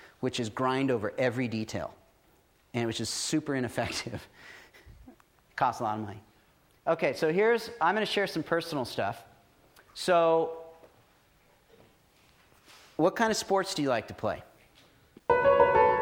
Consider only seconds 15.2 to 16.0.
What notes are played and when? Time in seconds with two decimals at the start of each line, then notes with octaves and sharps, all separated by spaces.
15.30 B4
15.44 C#5
15.60 B4
15.75 A4